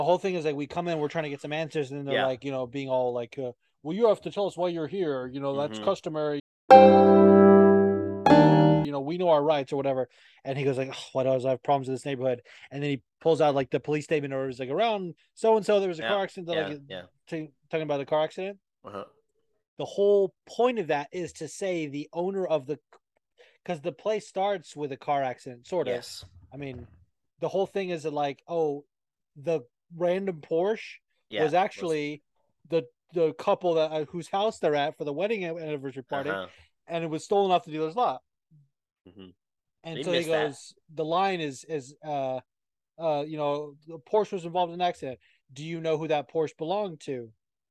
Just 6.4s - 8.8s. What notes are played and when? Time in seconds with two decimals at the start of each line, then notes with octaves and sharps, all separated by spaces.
6.71 G2 G3 E4 C5 G5
8.26 D#2 G3 A#3 D4 G#5